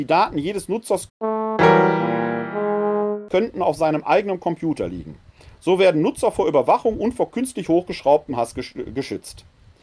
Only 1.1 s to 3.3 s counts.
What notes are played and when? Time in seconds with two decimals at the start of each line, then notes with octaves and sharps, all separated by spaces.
1.22 A3
1.59 E3 F#3 G3 A#4
1.99 A#2
2.54 G#3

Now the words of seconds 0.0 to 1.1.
die Daten jedes Nutzers